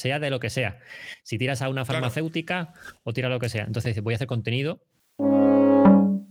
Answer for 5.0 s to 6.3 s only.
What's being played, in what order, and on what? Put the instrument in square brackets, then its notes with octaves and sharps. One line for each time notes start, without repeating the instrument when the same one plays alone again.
[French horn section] G#2 C#4
[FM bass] G3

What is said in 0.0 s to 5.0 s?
sea de lo que sea. Si tiras a una farmacéutica o tiras lo que sea. Entonces dices, voy a hacer contenido